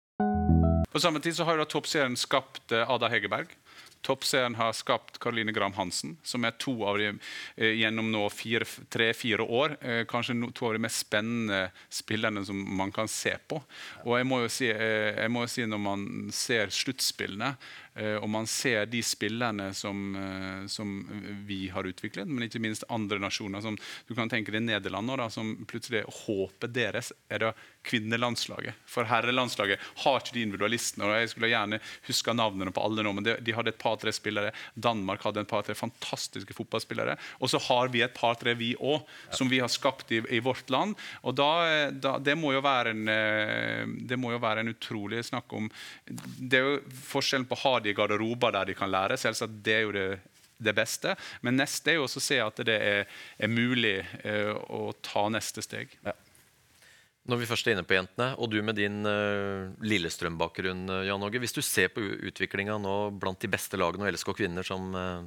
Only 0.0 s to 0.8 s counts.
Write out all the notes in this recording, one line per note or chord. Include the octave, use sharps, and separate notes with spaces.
G#3 F#5
E2
E2
E5